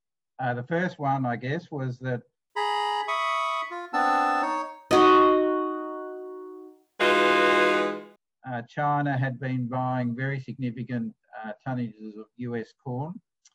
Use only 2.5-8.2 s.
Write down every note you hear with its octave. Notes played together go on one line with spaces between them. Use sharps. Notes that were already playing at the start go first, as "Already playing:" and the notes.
G#4 A#5 B5
E5 B5 C#6 D#6
F4
B3 C4 D4 A5 E6
D#4 C#5
D#4 F#4 D#5
E3 G#3 D#4 F4 F#4 B4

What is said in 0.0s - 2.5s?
Uh, the first one, I guess, was that